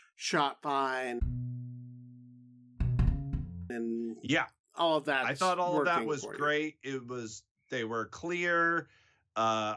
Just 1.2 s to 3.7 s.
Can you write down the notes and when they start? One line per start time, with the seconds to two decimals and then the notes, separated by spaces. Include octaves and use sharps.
1.21 B2
2.80 B2
2.99 B2
3.07 C#3
3.33 F2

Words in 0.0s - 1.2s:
shot fine